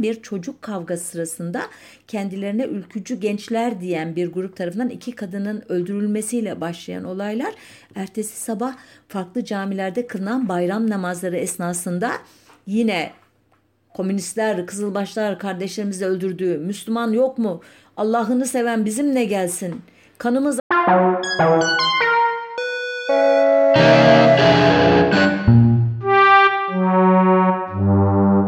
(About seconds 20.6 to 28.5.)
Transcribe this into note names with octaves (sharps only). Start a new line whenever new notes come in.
F4
F#3
G#6
E3
F#6
C6
A#4
B4
C#4 E5
C3 E3 A#3 D#4
F2 D4 G#4
C#2
G3 D4 D5 F#6
A#2
G4
F#3
G2